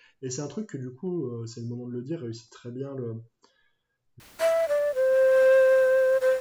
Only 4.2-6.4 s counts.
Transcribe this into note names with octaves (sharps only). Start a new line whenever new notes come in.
E5
D5
C5
C5